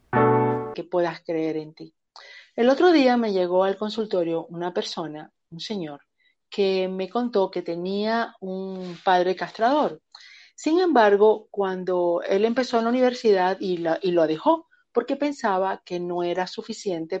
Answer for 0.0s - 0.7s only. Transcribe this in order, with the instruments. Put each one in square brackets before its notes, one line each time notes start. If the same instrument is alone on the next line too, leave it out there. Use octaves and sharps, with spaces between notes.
[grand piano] B2 A3 D4 A4